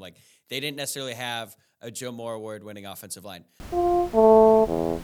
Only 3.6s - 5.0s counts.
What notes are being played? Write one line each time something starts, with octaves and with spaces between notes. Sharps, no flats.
F4
A3
E2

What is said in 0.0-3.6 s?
Like they didn't necessarily have a Joe Moore award winning offensive line,